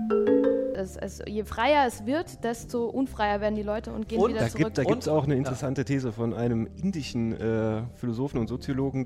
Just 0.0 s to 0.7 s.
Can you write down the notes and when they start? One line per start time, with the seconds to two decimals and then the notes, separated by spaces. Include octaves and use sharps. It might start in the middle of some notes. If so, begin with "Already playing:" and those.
Already playing: A3
0.10 G#4 A#4
0.27 C#4 A4 B4
0.44 A#4 C5